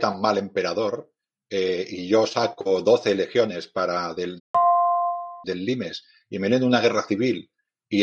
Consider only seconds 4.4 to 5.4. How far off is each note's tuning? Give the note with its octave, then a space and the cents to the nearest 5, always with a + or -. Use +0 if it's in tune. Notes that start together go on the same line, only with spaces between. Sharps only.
F5 +0 C6 +0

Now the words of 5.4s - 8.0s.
del Limes y me en una guerra civil y